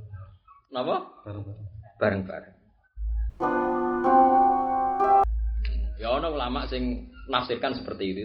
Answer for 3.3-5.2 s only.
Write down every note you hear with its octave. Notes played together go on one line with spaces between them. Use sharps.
F3 B3 D4
C4 F#4
G4 E5